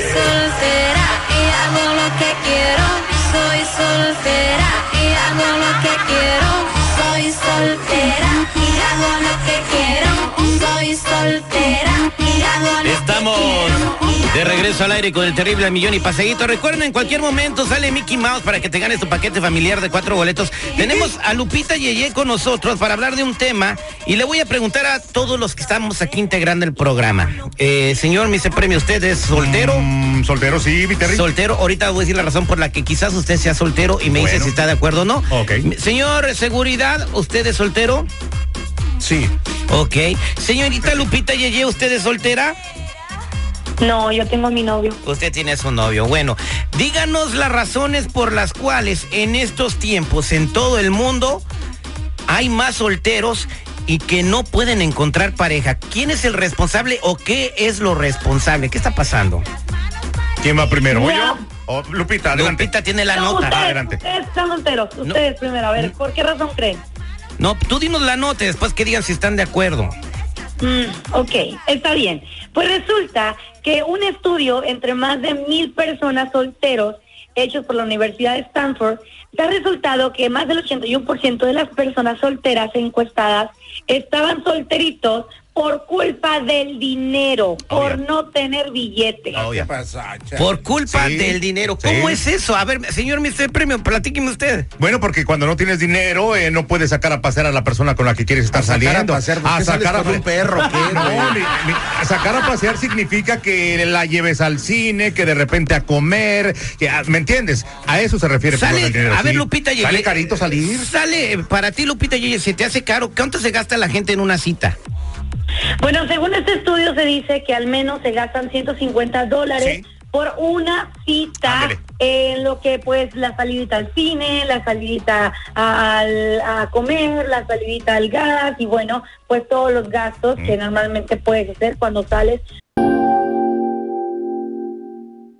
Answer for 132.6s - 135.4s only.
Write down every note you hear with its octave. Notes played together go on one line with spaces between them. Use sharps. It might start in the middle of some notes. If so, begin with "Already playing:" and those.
A#3 C#4 F4 G4 G5